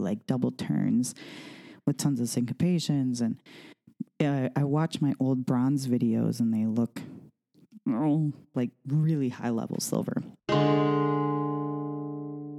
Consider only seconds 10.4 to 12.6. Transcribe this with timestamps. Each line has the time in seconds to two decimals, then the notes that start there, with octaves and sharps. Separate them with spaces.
10.49 D3 G#3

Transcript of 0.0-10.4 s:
like double turns with tons of syncopations. And uh, I watch my old bronze videos and they look oh, like really high level silver,